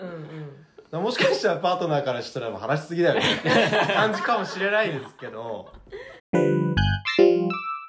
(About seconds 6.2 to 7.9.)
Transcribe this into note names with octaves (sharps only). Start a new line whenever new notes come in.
D3 F3 G3 B4
G1 G#5 F#6 G6
C6 D6 E6 A6 A#6 C7
F3 G3 F4
D6 E6